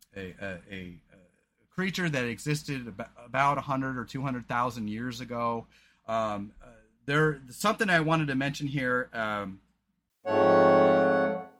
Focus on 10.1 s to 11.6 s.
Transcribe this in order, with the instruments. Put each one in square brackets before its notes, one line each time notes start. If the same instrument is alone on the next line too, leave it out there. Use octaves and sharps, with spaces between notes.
[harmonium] F2 G#2 A3 C#5 F#5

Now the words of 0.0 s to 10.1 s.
a, a, a, creature that existed about, about 100 or 200,000 years ago. Um, uh, there, something I wanted to mention here, um,